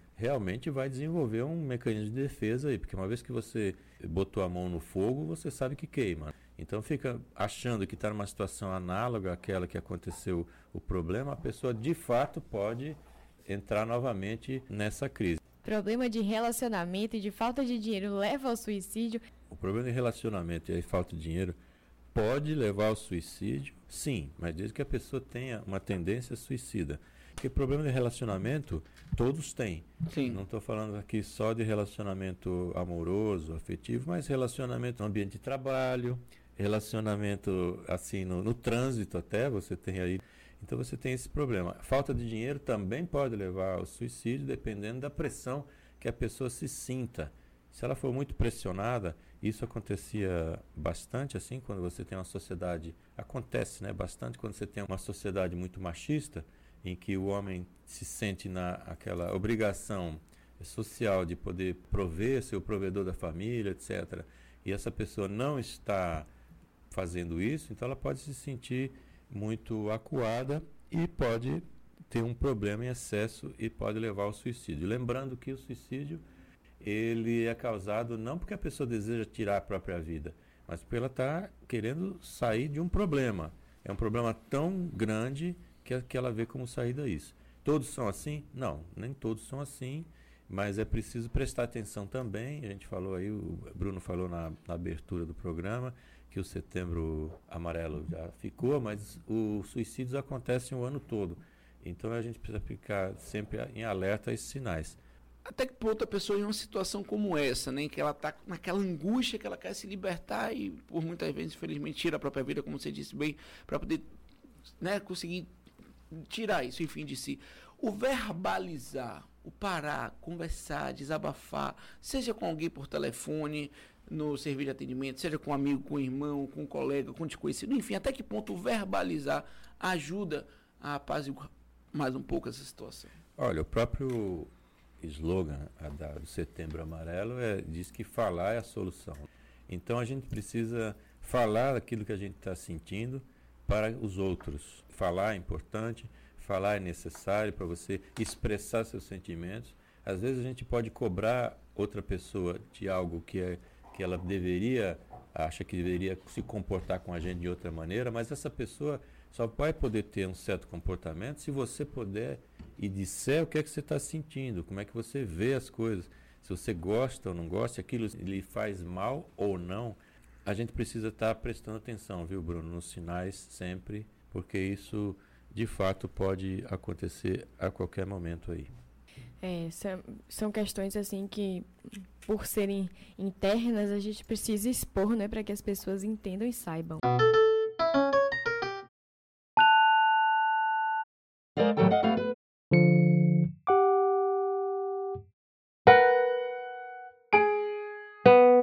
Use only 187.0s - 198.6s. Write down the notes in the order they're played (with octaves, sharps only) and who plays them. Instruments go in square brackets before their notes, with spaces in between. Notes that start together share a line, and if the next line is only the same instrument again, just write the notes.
[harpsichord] B2
A4
A4
E4
C#4
C#5
A#5
A#4
G4
[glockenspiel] A5 F#6 F7
[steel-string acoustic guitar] G#3 A#4 C5 D5 D#5 F5
A2 D#3 F#3 G3 A4 G5
D#5 F5 F#5
G3 A3 B3 B4 F5
B4
[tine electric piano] D3 F3 C#7
G4 F#5 D6
[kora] A#4 B4 [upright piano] F#5
[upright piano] G#4 D7
[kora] B3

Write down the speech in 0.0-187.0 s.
realmente vai desenvolver um mecanismo de defesa aí, porque uma vez que você botou a mão no fogo, você sabe que queima. Então fica achando que está numa situação análoga àquela que aconteceu o problema, a pessoa de fato pode entrar novamente nessa crise. Problema de relacionamento e de falta de dinheiro leva ao suicídio. O problema de relacionamento e falta de dinheiro pode levar ao suicídio, sim, mas desde que a pessoa tenha uma tendência suicida. Porque problema de relacionamento todos têm. Sim. Não estou falando aqui só de relacionamento amoroso, afetivo, mas relacionamento no ambiente de trabalho, relacionamento assim no, no trânsito até, você tem aí. Então você tem esse problema. Falta de dinheiro também pode levar ao suicídio, dependendo da pressão que a pessoa se sinta. Se ela for muito pressionada, isso acontecia bastante assim quando você tem uma sociedade, acontece, né, bastante quando você tem uma sociedade muito machista, em que o homem se sente na aquela obrigação social de poder prover, ser o provedor da família, etc. E essa pessoa não está fazendo isso, então ela pode se sentir muito acuada e pode ter um problema em excesso e pode levar ao suicídio. Lembrando que o suicídio ele é causado não porque a pessoa deseja tirar a própria vida, mas porque ela está querendo sair de um problema. É um problema tão grande que, que ela vê como saída isso. Todos são assim? Não, nem todos são assim, mas é preciso prestar atenção também. A gente falou aí, o Bruno falou na, na abertura do programa, que o setembro amarelo já ficou, mas os suicídios acontecem o ano todo. Então a gente precisa ficar sempre em alerta a esses sinais. Até que ponto a pessoa em uma situação como essa, né, em que ela está naquela angústia que ela quer se libertar e por muitas vezes, infelizmente, tira a própria vida, como você disse bem, para poder né, conseguir tirar isso, enfim, de si. O verbalizar, o parar, conversar, desabafar, seja com alguém por telefone, no serviço de atendimento, seja com um amigo, com um irmão, com um colega, com um desconhecido, enfim, até que ponto verbalizar ajuda a apaziguar mais um pouco essa situação? Olha, o próprio slogan da, do Setembro Amarelo é, diz que falar é a solução. Então a gente precisa falar aquilo que a gente está sentindo para os outros. Falar é importante, falar é necessário para você expressar seus sentimentos. Às vezes a gente pode cobrar outra pessoa de algo que é que ela deveria, acha que deveria se comportar com a gente de outra maneira, mas essa pessoa só vai poder ter um certo comportamento se você puder e disser o que é que você está sentindo, como é que você vê as coisas. Se você gosta ou não gosta, aquilo lhe faz mal ou não, a gente precisa estar tá prestando atenção, viu, Bruno, nos sinais sempre, porque isso de fato pode acontecer a qualquer momento aí. É, são, são questões assim que, por serem internas, a gente precisa expor, né, para que as pessoas entendam e saibam.